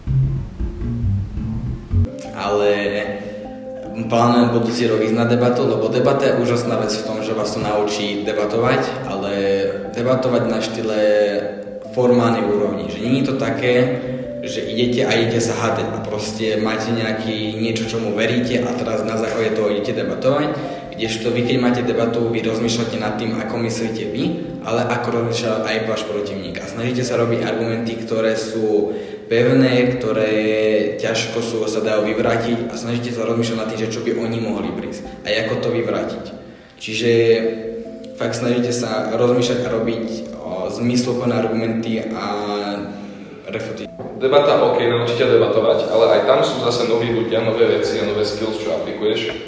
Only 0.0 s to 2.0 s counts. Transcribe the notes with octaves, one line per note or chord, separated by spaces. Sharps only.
C3
F4
F#3
F4
A#1
G2
G#1
D1
B2
F4
F#1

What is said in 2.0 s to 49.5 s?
ale plánujem budúci rok ísť na debatu, lebo debata je úžasná vec v tom, že vás to naučí debatovať, ale debatovať na štýle formálnej úrovni. Že nie je to také, že idete a idete sa hádať a proste máte nejaký niečo, čomu veríte a teraz na základe toho idete debatovať. Kdežto vy, keď máte debatu, vy rozmýšľate nad tým, ako myslíte vy, ale ako rozmýšľa aj váš protivník. A snažíte sa robiť argumenty, ktoré sú pevné, ktoré ťažko sú, sa dajú vyvrátiť a snažíte sa rozmýšľať nad tým, že čo by oni mohli prísť a ako to vyvrátiť. Čiže fakt snažíte sa rozmýšľať a robiť zmysluplné argumenty a refuty. Debata, OK, naučíte debatovať, ale aj tam sú zase noví ľudia, nové veci a nové skills, čo aplikuješ,